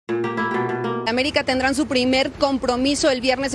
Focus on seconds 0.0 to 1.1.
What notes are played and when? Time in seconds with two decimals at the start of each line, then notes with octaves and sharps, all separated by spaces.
0.09 A#2
0.24 A#3 G4
0.37 A#3 E4
0.51 B2 G4
0.69 B2
0.84 A#3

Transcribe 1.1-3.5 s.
América tendrán su primer compromiso el viernes